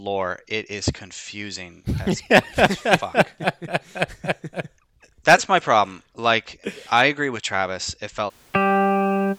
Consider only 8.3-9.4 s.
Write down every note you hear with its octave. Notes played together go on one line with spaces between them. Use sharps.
G3 G4